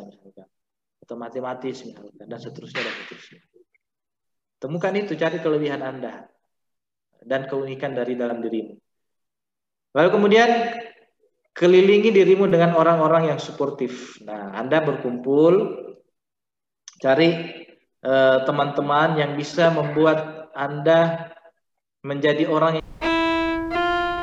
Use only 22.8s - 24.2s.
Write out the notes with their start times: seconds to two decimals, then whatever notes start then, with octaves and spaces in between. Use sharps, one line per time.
23.02 E4
23.71 F4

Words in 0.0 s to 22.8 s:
misalkan atau matematis misalkan dan seterusnya dan seterusnya. Temukan itu, cari kelebihan Anda dan keunikan dari dalam dirimu. Lalu kemudian kelilingi dirimu dengan orang-orang yang suportif. Nah, Anda berkumpul cari eh, teman-teman eh, yang bisa membuat Anda menjadi orang